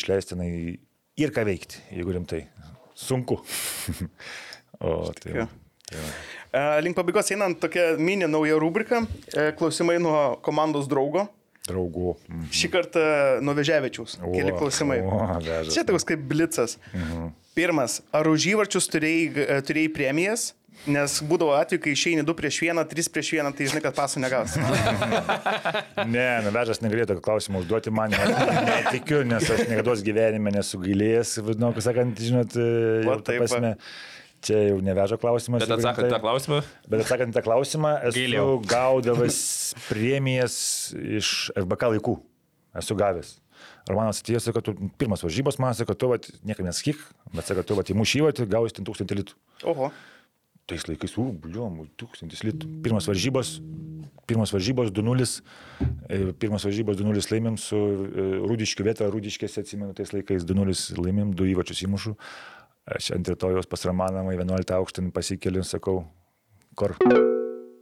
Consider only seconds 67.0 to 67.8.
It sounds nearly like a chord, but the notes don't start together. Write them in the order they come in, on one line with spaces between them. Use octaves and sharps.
F#4 B3 B4 A4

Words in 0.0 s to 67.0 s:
išleisti, tenai, ir ką veikti, jeigu rimtai. Sunku. o, tai, Jo. va, tai Link pabaigos einant tokia mini nauja rubrika, e, klausimai nuo komandos draugo. Draugų. Mm. Šį kartą. O, Keli klausimai. o, Vežas. Čia toks kaip blicas. Mhm. Pirmas, ar už įvarčius turėjai, e, turėjai premijas? Nes būdavo atveju, kai išeini 2 prieš 1, 3 prieš 1, tai žinai, kad pasų negaus. Ne, nuvežęs negalėtų klausimą užduoti man, netikiu, nes aš niekada gyvenime nesu gailėjęs, nu, kaip sakant, žinot, Va, ta taip va. prasme, čia jau neveža klausimas. Bet atsakant tą klausimą, Bet atsakant į tą klausimą, esu gaudavęs premijas iš FBK laikų. Esu gavęs. Ir man atėjo, sako, tu pirmas varžybos, man sako, tu vat, niekam nesakyk, bet sako, tu vat, įmušį įvartį, gausi ten tūkstantį litų. Oho. Tais laikais, u, bliom, tūkstantis litų. Pirmas varžybos, pirmas varžybos 2-0, e, pirmas varžybos 2-0 laimėm su e, Rūdiškiu vietą, Rūdiškėse atsimenu, tais laikais 2-0 laimėm, du įvačius įmušu. Aš ant rytojos pas Ramanomą į 11 aukštą pasikeliu, sakau, kur